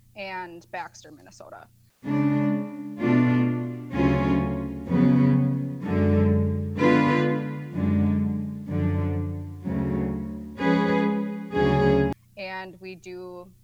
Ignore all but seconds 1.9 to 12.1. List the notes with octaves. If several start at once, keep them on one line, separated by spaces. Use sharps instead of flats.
C#3 G#3 D4
B2 A3 D4 F4
D2 C#3 F#3 C#4 F4
F2 C#3 F#3 B3
F#2 D3 G#3
D3 G#3 B3 F4 B4
F#2 D3 G#3
F#2 D3 F3
D2 C#3 F#3
F3 G#3 C#4 G#4 B4
D2 C#3 F#3 C#4 G#4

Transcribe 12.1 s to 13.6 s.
And we do